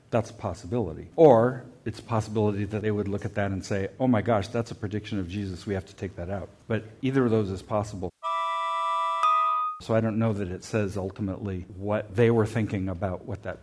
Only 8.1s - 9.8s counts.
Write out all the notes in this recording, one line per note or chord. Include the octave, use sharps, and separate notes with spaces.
E5 B5 D6
D#6